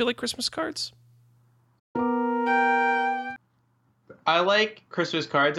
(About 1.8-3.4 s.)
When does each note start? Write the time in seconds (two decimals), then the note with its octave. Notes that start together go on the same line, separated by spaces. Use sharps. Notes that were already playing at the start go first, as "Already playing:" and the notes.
1.95 B3 A#4 D6
2.46 G5